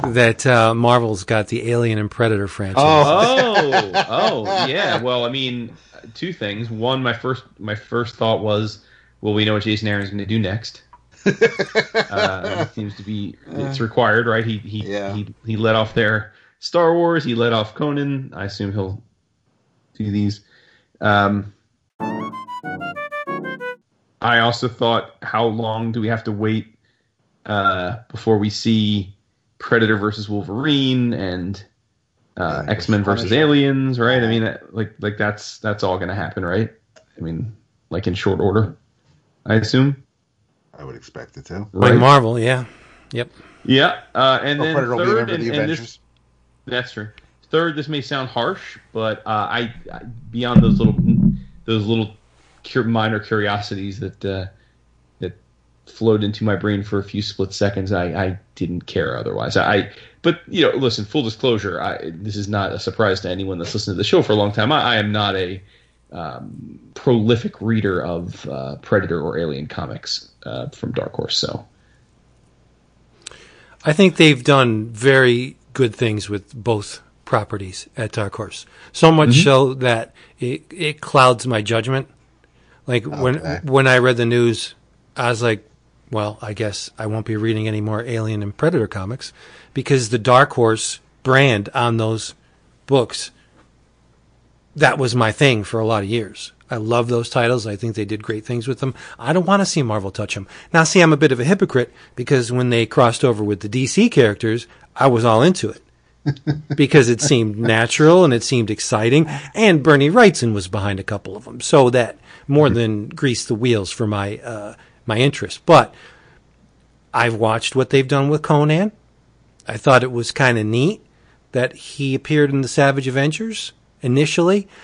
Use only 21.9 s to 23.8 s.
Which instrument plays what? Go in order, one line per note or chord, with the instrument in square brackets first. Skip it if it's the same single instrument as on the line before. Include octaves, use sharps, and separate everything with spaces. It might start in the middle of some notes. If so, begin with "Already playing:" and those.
[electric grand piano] B1 A2 F3 A3 D4 [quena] A5
[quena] A#5
C#6
C6
B5
[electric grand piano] G1 F#2 D#3 [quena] F#5
[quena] F5
D5
D5
[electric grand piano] D#3 F#3 A3 C#4 F4 [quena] C#5
[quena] C5
B4